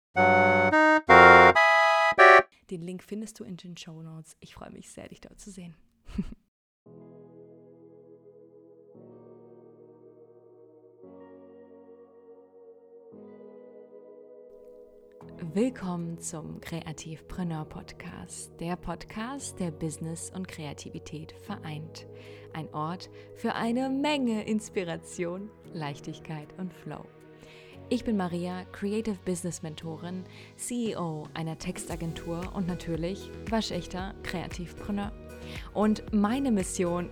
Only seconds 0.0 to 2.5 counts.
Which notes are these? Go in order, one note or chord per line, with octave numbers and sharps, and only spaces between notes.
G2 F#3 F#5
D#4
F2 C4 F#4 A#4 F5
E5 G#5 B5 D#6
F#4 G4 C#5 D5 E5 G5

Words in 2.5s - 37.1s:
Den Link findest du in den Show Notes. Ich freue mich sehr, dich dort zu sehen. Willkommen zum Kreativpreneur Podcast, der Podcast, der Business und Kreativität vereint. Ein Ort für eine Menge Inspiration, Leichtigkeit und Flow. Ich bin Maria, Creative Business Mentorin, CEO einer Textagentur und natürlich waschechter Kreativpreneur. Und meine Mission